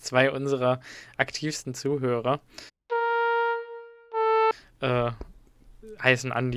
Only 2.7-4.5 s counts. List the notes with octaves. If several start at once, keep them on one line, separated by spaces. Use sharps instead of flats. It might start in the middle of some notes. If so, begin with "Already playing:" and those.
A#4
A4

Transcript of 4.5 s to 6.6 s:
äh, heißen Andi.